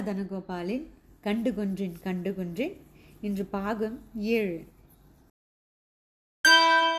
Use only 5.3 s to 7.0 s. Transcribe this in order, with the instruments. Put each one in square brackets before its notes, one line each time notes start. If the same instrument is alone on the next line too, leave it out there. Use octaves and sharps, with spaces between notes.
[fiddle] E4 [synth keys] G6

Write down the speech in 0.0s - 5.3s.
தனகோபாலின் கண்டு கொன்றேன் கண்டு கொன்றேன் இன்று பாகம் ஏழு.